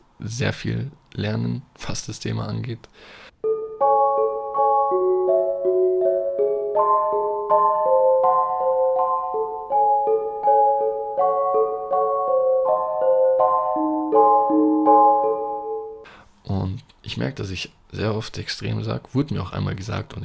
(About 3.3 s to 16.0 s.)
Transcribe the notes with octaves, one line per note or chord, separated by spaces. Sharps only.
A4
C#5 G#5 C#6
A4
C#5 G#5 C#6
F#4
C#5 E5
F#4
C#5 E5
G#4
D#5 A5 C6
G#4
D#5 A5 C6
C5
F#5 A5 C6
C5
F#5 A5 C6
A4
C#5 G#5
A4
C#5 G#5
A4
C#5 F#5 C#6
A4
C#5 F#5 C#6
C5
D#5 F#5 A5 C6
C5
D#5 F#5 A5 C6
D#4
A4 C#5 G#5 C6
D#4
A4 C#5 G#5 C6
A4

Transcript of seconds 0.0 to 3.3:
sehr viel lernen, was das Thema angeht.